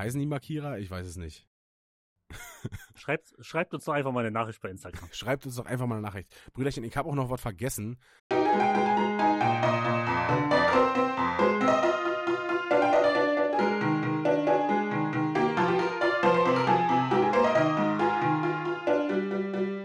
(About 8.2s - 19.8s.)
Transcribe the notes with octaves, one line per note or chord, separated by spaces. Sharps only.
D#4 G4
G#4
G#3
G5
G#3 G5
G#5
G#3 A#5
D#4 G#5
A#2 G5
A#2 D#5
A#2
F2
D3
F2 D5
A#4
C4 C5
C4 C5
F2
G#3 C5
C4
D#5
F4 D#5
F4
F4
F4
D4 F5
G5
D4 D#5
D5
D4
D4
G#4
G#3 A#4
D#3
D#3
D4
D4 G#4
G#3
D#3
D#3
A#3 G4
F3 F4
G4
F4 A#4
F4 D5
F3 C5
C5
C3 C5
A#4
F3 G#4
C3
G#2 G4
G#4
A#3 C5
D#5
D#3 D#5
G#2
F4 G#4
D#3
F4
F4
D4
G3
G3
G3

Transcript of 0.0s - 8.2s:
Heißen die Markierer? Ich weiß es nicht. Schreibt, schreibt uns doch einfach mal eine Nachricht bei Instagram. Schreibt uns doch einfach mal eine Nachricht. Brüderchen, ich habe auch noch was vergessen,